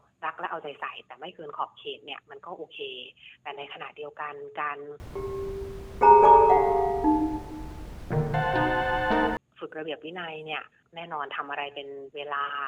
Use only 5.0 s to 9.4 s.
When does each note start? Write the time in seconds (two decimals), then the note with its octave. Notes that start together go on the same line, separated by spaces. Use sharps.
5.15 G4
6.01 G4 G#4 C5 G#5 A#5 B5
6.23 A4 D5 G#5 A#5 B5 D6
6.50 G4 F5 F#5
7.04 D#4
8.11 A#2 D3 D#3
8.34 C5 F5 F#5 A5
8.54 B2 D#4
9.10 A3 D#4 A#4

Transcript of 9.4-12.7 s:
ฝึกระเบียบวินัยเนี่ยแน่นอนทำอะไรเป็นเวลา